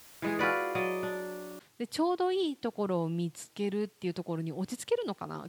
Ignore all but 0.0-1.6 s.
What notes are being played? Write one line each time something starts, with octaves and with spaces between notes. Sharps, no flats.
E3 G#3 G#4
F4 F#4 B4 D5
F#3 D5 D#5
D4